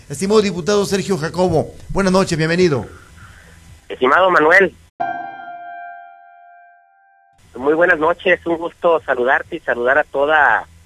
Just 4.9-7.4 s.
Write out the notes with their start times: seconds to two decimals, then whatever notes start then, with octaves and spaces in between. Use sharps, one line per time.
5.00 F5 G5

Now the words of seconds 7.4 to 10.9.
muy buenas noches, un gusto saludarte y saludar a toda